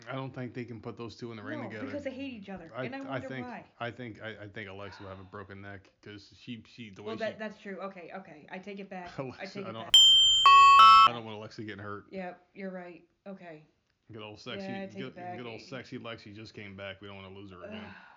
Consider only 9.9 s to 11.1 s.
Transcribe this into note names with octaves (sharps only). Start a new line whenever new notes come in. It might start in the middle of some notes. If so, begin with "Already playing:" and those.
G7
C#6
E6